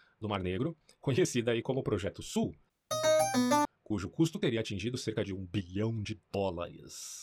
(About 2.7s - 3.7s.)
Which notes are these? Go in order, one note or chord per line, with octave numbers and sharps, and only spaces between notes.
D#5
D#4
G5
B3
D4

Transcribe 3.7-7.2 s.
cujo custo teria atingido cerca de um bilhão de dólares.